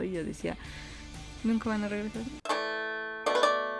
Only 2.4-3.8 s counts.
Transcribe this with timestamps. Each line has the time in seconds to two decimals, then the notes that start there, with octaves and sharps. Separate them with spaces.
2.45 E5
2.49 E3 A3 D5
3.26 B2 A3 D5
3.35 B4
3.43 D5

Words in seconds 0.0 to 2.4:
y yo decía, nunca van a regresar.